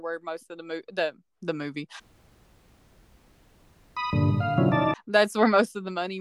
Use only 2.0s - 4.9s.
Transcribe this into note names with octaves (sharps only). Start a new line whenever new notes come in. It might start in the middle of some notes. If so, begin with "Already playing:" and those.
B5 D#6
G2 A#2 D3
F5
B2 D3 F3 F#3 C#4 E4
D#4 D5 A5